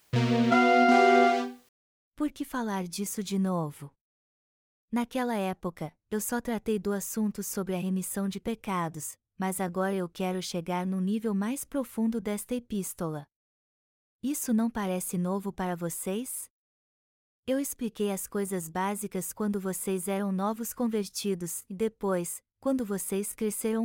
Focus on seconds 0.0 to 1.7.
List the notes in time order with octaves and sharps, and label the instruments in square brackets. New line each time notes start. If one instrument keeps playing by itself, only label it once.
[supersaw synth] B2 A#3
[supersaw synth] B3 [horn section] F#4 F5
[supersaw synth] B3 G4